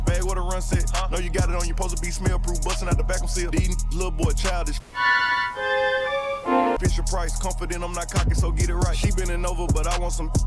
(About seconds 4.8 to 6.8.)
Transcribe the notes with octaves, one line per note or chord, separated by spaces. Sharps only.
B5 C#6 F6 F#6 A6 B6
G#4 C5 G6 A6
C#5 D6
A#3 C4 D4 F4 A4